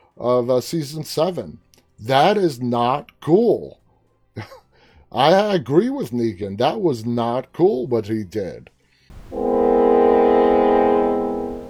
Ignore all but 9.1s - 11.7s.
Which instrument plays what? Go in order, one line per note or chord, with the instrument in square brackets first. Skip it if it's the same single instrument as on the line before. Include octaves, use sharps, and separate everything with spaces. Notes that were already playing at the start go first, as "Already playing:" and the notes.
[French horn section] G#3 B3 C4 E4 A#4